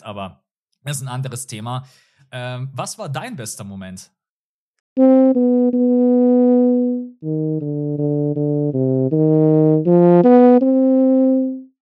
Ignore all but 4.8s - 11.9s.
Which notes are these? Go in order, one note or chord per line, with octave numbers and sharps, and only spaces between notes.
C4
B3
B3
D#3
D3
D3
D3
C3
D#3
F3
B3
C4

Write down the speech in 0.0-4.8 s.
Aber das ist ein anderes Thema. Ähm, was war dein bester Moment?